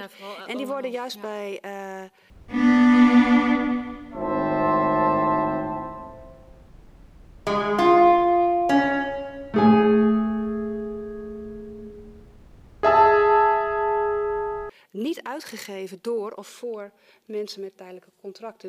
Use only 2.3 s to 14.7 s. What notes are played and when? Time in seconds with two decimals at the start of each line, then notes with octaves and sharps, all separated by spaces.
2.51 B3 D4
4.13 G#1 A2 C4 C5 E5 A5
7.47 G#3
7.78 F4
8.69 C#4
9.54 A3 G#4 G#5
12.83 G#4 E5 A5 E6